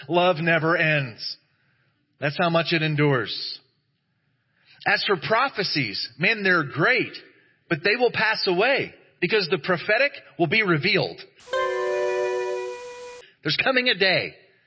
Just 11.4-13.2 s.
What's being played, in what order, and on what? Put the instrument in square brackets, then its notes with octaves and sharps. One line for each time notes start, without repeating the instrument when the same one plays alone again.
[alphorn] F#4 [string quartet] B4 [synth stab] C5 C6 [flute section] D5